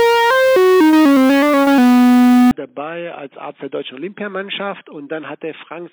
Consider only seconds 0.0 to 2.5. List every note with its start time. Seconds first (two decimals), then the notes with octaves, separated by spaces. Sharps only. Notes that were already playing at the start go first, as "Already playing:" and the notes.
Already playing: A#4
0.30 C5
0.56 F#4
0.80 D#4
0.93 D#4
1.05 C#4
1.17 C4
1.29 C#4
1.42 D4
1.54 C#4
1.67 C#4
1.78 B3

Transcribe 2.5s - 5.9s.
dabei als Arzt der deutschen Olympiamannschaft und dann hat der Frank